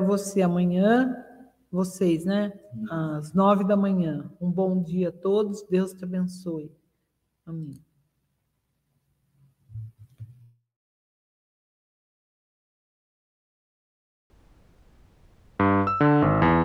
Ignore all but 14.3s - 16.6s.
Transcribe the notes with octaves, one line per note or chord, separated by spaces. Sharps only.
G2
E6
D3
G#1
E2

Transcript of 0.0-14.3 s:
você amanhã, vocês, né? Às nove da manhã. Um bom dia a todos. Deus te abençoe. Amém.